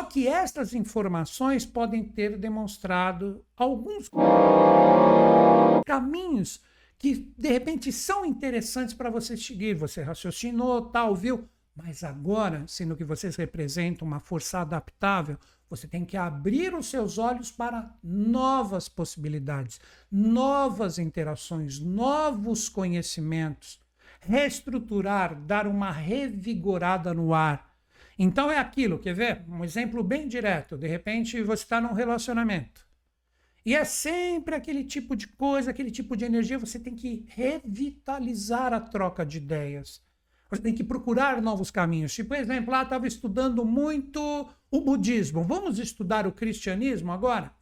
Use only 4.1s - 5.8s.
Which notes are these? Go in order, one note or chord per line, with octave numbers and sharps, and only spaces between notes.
E3 F3 G3 A#3 C#4 D#4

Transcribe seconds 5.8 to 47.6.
caminhos que de repente são interessantes para você seguir. Você raciocinou, tal, viu? Mas agora, sendo que vocês representam uma força adaptável, você tem que abrir os seus olhos para novas possibilidades, novas interações, novos conhecimentos, reestruturar, dar uma revigorada no ar. Então é aquilo, quer ver? Um exemplo bem direto. De repente você está num relacionamento. E é sempre aquele tipo de coisa, aquele tipo de energia. Você tem que revitalizar a troca de ideias. Você tem que procurar novos caminhos. Tipo, por exemplo, lá estava estudando muito o budismo. Vamos estudar o cristianismo agora?